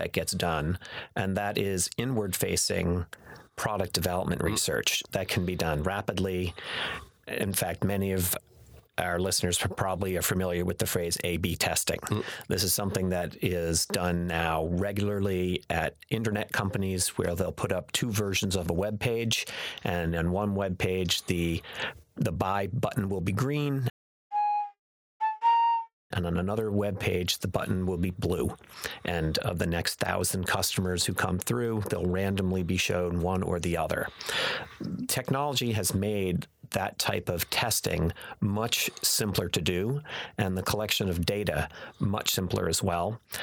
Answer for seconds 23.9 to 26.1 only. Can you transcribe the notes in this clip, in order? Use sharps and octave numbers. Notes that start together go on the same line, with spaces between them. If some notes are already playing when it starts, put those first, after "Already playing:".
G#5
A5
A#5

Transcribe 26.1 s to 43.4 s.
and on another web page, the button will be blue. And of the next thousand customers who come through, they'll randomly be shown one or the other. Technology has made that type of testing much simpler to do and the collection of data much simpler as well.